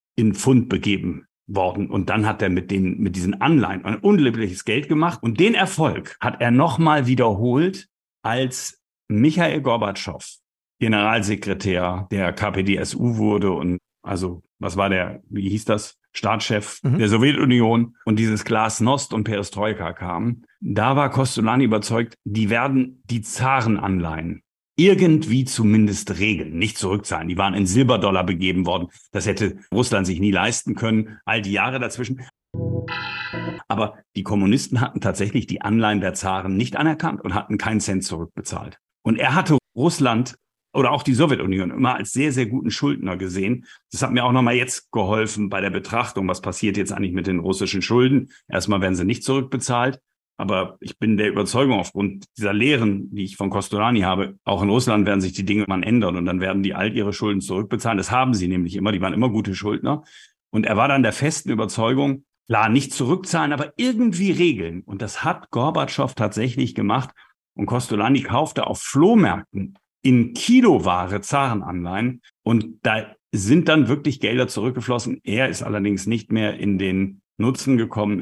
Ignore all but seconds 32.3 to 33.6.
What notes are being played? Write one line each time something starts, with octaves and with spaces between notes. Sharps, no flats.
G2 B2 E3
G#5 A5 B5 E6 F6 G6
A#2 F3 D#4 E4 B4 B5